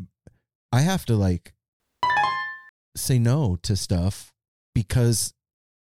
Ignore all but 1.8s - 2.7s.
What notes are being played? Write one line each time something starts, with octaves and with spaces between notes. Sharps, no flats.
B5
A6
G#5
C6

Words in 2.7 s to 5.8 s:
say no to stuff because